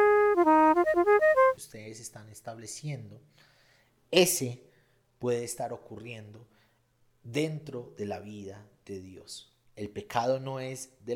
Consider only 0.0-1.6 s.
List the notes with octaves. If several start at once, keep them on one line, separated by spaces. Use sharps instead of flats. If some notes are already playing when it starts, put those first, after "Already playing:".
Already playing: G#4
F4
D#4
F4
D#5
F4
G#4
D#5
C5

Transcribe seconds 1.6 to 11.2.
ustedes están estableciendo, ese puede estar ocurriendo dentro de la vida de Dios. El pecado no es de